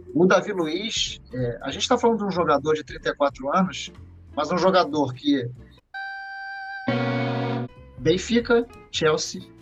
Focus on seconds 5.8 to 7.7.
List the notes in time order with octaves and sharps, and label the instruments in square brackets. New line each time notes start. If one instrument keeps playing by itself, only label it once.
[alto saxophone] G5
[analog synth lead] B2 [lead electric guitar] A#3 B3 [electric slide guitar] C#4